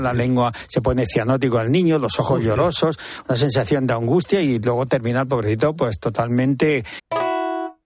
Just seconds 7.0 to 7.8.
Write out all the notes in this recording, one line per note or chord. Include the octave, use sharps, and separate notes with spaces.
E4 F#4 G#4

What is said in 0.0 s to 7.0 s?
la lengua se pone cianótico al niño, los ojos llorosos, una sensación de angustia y luego termina el pobrecito pues totalmente